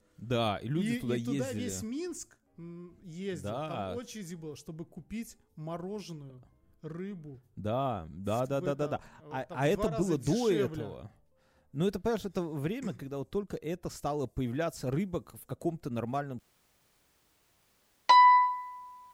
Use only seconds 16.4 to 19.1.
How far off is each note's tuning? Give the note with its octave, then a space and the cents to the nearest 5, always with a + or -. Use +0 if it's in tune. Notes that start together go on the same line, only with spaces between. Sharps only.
B5 +10